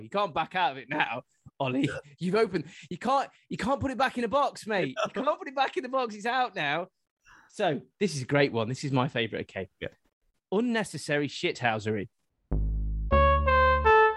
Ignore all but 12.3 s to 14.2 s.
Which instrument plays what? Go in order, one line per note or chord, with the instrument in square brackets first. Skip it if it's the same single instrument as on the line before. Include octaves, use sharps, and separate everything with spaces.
[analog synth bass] G#1
[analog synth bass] D2 [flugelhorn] C#5
[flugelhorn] C5
A4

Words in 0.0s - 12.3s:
You can't back out of it now, Ollie. You've opened. You can't. You can't put it back in a box, mate. You can't put it back in the box. It's out now. So this is a great one. This is my favorite. Okay. Yeah. Unnecessary shithousery.